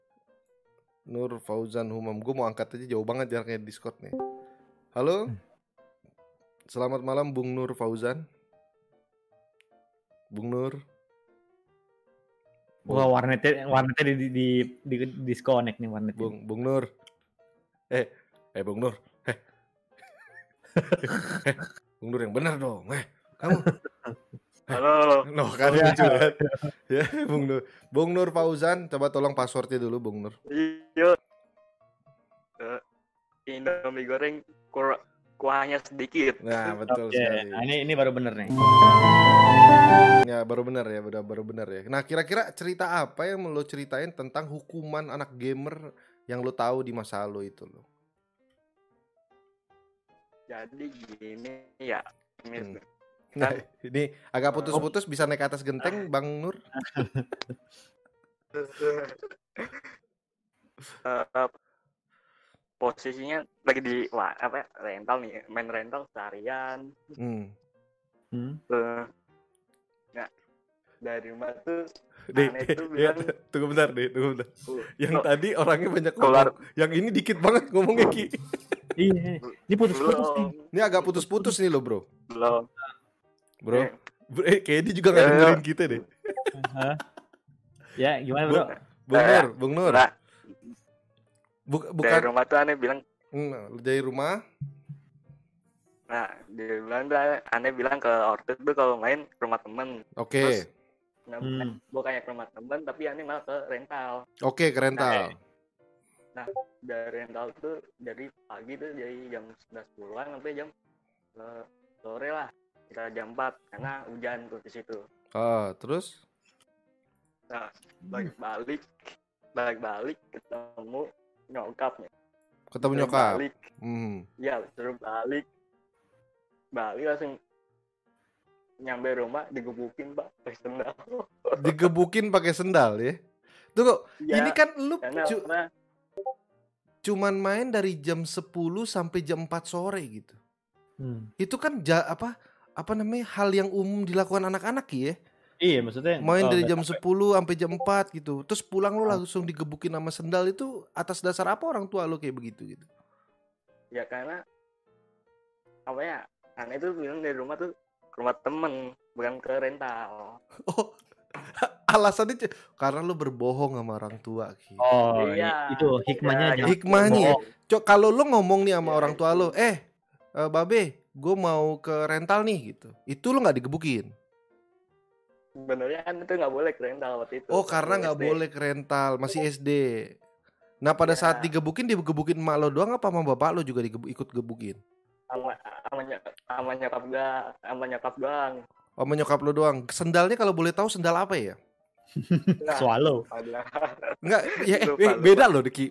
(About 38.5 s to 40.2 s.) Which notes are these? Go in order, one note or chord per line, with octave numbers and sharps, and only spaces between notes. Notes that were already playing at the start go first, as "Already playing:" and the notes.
Already playing: C3
A2 C6
A3
E3 B5
C4
C3 A5
D4
G3 G5